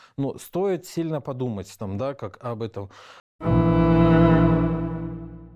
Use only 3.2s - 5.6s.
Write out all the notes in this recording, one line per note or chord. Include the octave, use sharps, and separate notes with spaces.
A#1 E3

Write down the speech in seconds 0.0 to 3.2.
ну, стоит сильно подумать там, да, как об этом.